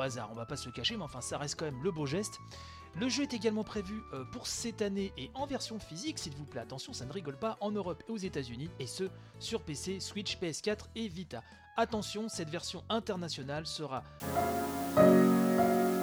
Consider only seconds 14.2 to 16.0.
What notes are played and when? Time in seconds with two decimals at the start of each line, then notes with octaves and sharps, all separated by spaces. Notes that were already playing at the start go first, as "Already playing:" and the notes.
Already playing: F2 C#3 G#3
14.35 F5
14.97 C#3 F#3 A#3 D#5
15.58 F5